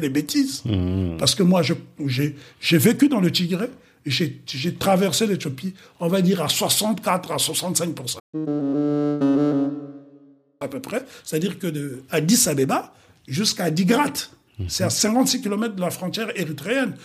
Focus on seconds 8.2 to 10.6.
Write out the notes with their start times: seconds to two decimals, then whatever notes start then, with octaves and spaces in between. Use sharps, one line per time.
8.34 D#3
8.47 D3
8.60 C#3
8.74 D3
9.21 C#3
9.37 D3
9.53 C#3